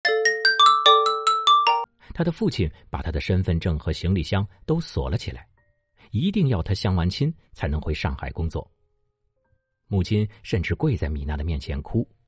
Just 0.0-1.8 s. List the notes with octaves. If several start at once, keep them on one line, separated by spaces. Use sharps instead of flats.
A4 D5 F5 A6
A#6
G6
D6
E6
A4 D5 G5 D6
E6
E6
D6
A#4 D5 G5 A#5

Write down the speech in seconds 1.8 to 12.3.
他的父亲把他的身份证和行李箱都锁了起来，一定要他相完亲才能回上海工作。母亲甚至跪在米娜的面前哭，